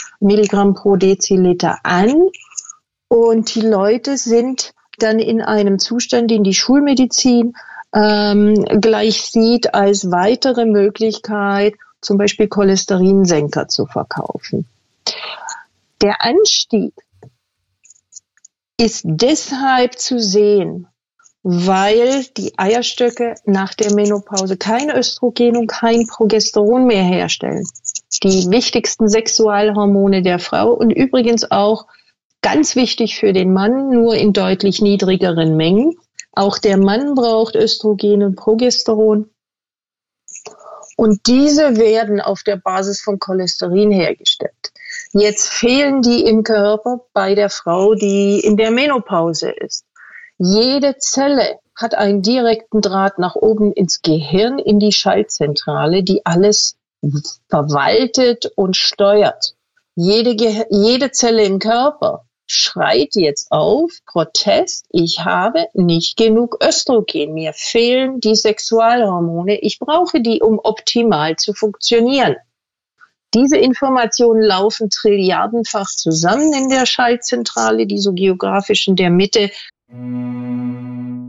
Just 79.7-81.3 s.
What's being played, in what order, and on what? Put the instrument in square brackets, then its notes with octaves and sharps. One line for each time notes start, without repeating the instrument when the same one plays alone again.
[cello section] B2 B3